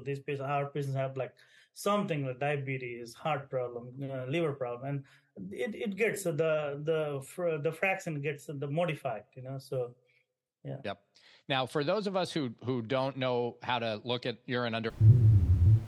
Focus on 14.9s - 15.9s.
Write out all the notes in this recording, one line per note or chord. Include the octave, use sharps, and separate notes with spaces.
A2
B2
A2
G2
F2
F2
A2